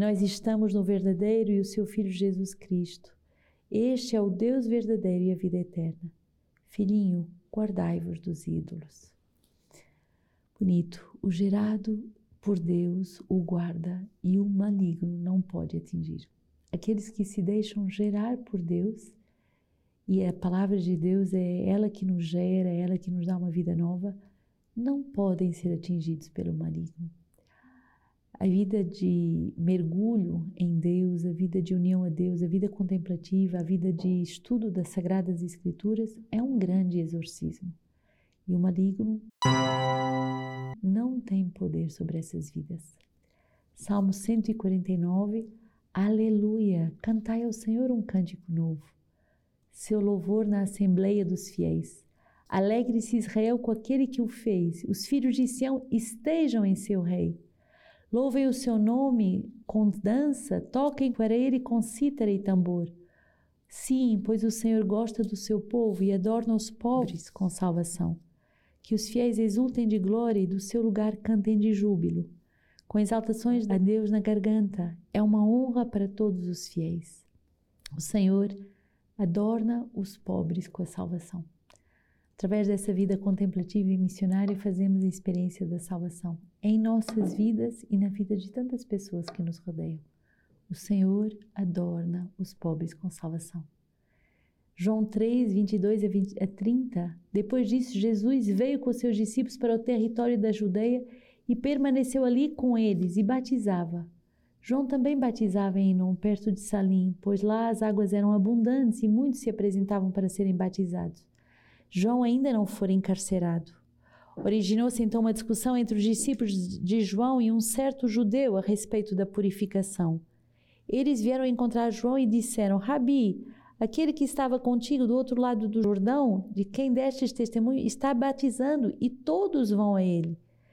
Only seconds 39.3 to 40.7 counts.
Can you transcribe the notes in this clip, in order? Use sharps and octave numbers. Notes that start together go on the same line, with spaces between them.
C3 B5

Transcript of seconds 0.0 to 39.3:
nós estamos no verdadeiro e o seu Filho Jesus Cristo. Este é o Deus verdadeiro e a vida eterna. Filhinho, guardai-vos dos ídolos. Bonito, o gerado por Deus o guarda e o maligno não pode atingir. Aqueles que se deixam gerar por Deus, e a palavra de Deus é ela que nos gera, é ela que nos dá uma vida nova, não podem ser atingidos pelo maligno. A vida de mergulho em Deus, a vida de união a Deus, a vida contemplativa, a vida de estudo das Sagradas Escrituras é um grande exorcismo. E o maligno